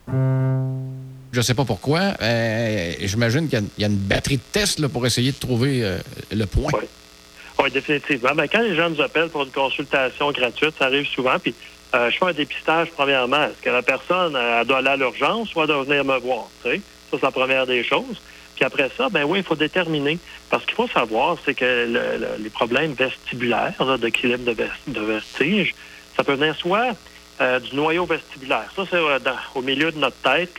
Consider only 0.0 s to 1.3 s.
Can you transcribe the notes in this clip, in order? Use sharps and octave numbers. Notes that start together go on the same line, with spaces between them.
C3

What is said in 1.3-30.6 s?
je ne sais pas pourquoi. Euh, j'imagine qu'il y, a une batterie de tests pour essayer de trouver euh, le point. Oui, définitivement. Ben, quand les gens nous appellent pour une consultation gratuite, ça arrive souvent. Puis, euh, je fais un dépistage, premièrement. Est-ce que la personne elle doit aller à l'urgence ou elle doit venir me voir? Ça, c'est la première des choses. Puis après ça, ben oui, il faut déterminer. Parce qu'il faut savoir, c'est que les problèmes vestibulaires, d'équilibre de, de vertige, ça peut venir soit euh, du noyau vestibulaire. Ça, c'est euh, au milieu de notre tête.